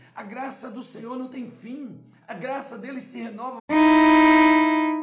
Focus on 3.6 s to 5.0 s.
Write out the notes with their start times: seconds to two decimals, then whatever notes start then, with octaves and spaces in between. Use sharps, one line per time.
3.71 D#4 E4